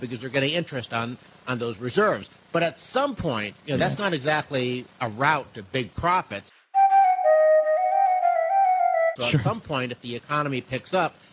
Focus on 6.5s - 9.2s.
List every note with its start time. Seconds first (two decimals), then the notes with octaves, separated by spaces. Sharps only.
6.75 G5
6.90 G5
7.04 F#5
7.24 D#5
7.63 D#5
7.77 F#5
7.92 G5
8.06 F#5
8.22 F5
8.35 E5
8.50 G5
8.65 F#5
8.80 F5
8.94 E5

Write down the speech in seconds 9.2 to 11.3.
So Sure. at some point, if the economy picks up,